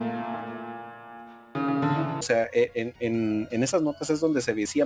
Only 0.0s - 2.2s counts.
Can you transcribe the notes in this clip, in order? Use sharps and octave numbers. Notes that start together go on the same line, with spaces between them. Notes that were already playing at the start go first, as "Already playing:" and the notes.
Already playing: A#2 A3 A#3
A#2
C#3
C#3
D3
E3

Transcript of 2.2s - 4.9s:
sea, eh, en, en, en esas notas es donde se decía